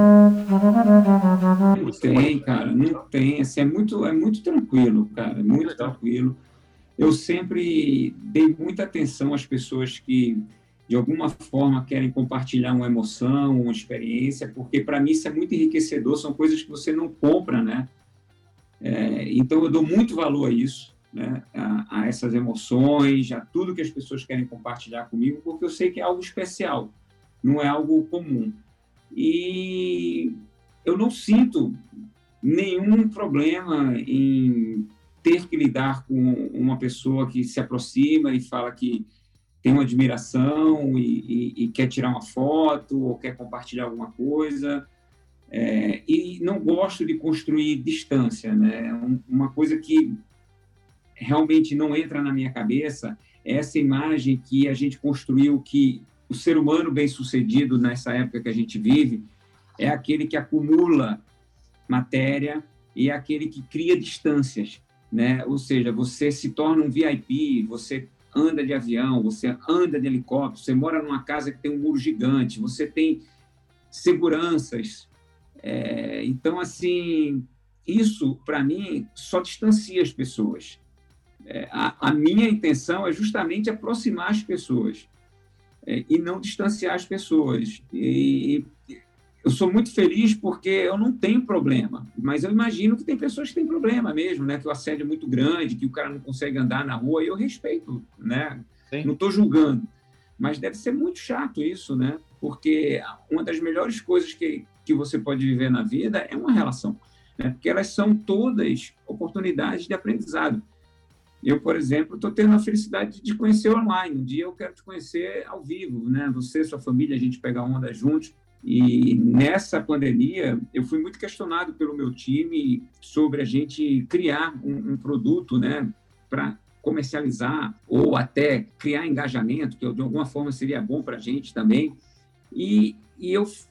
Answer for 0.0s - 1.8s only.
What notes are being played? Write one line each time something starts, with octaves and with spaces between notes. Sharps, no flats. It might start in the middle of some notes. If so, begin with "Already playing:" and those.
Already playing: G#3
G3
G#3
A#3
G#3
G3
F#3
F#3
G3